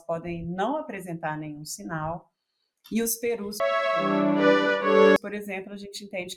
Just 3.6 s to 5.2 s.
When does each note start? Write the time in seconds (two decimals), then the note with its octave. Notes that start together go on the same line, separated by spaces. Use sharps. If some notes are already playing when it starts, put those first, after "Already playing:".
Already playing: C#5 E5
3.97 E3 G3 D4
4.39 B4 D5
4.83 G3 D4 A4 C#5